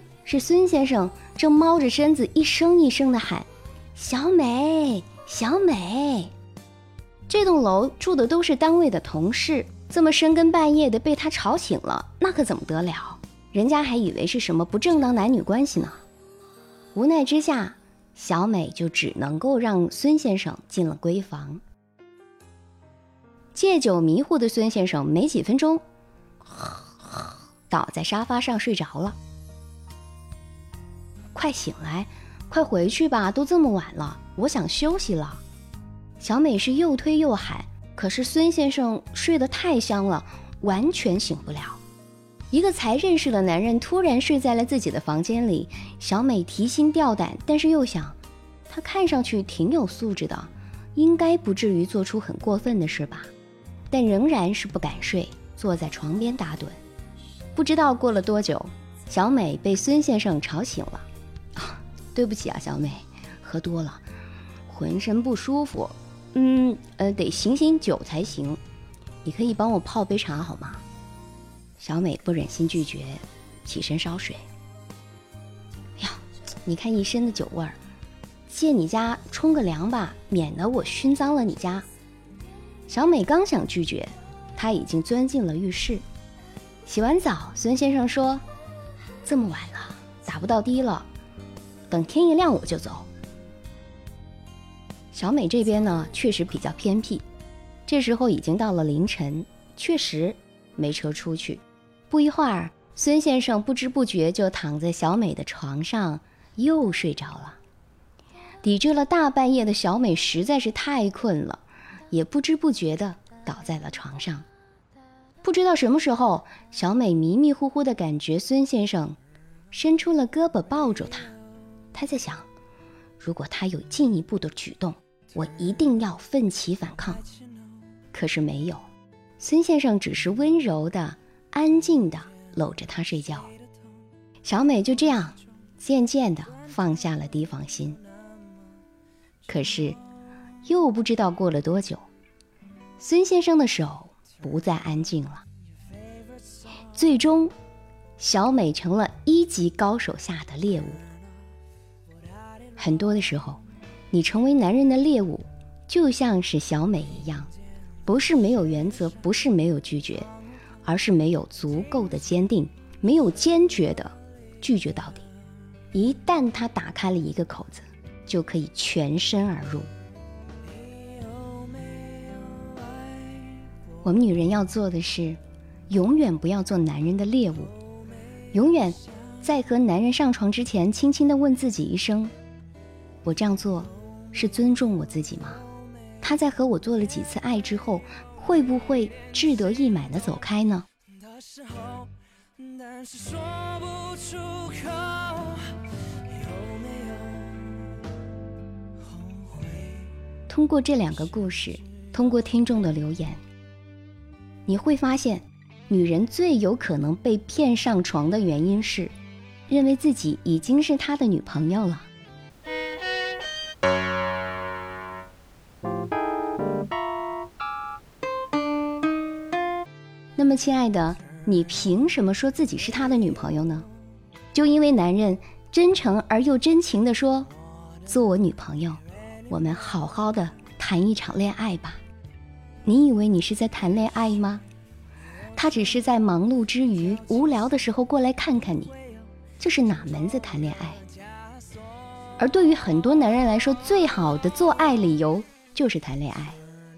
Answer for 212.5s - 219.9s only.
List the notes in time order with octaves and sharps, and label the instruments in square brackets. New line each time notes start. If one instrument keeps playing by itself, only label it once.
[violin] D#4 B4
F#4 B4
D#5 G6
[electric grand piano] F#2 C#5
[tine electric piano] A2 F3 F4 G4
D#4 E4 G#4 A4 G5 G#5
D3 G3 G#3 A#3
F4 E5 A#5 B5 C#6
G#5 D6 E6 F6
[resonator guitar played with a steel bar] C5
D4
D#4
F4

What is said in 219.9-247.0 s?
那么，亲爱的，你凭什么说自己是他的女朋友呢？就因为男人真诚而又真情地说：“做我女朋友，我们好好的谈一场恋爱吧。”你以为你是在谈恋爱吗？他只是在忙碌之余、无聊的时候过来看看你，这是哪门子谈恋爱？而对于很多男人来说，最好的做爱理由就是谈恋爱。